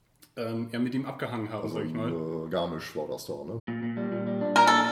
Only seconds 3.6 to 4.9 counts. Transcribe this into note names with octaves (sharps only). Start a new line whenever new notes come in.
A#2
A#2
G3
A#2
G3
D4
A#2 A#4
D4 A4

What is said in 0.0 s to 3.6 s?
ähm, ja, mit ihm abgehangen haben, also, sag ich mal. Äh, Garmisch war das da, ne?